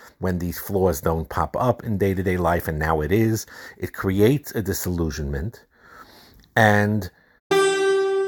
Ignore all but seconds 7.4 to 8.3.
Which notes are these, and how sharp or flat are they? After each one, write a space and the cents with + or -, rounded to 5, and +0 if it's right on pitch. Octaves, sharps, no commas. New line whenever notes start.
G4 -15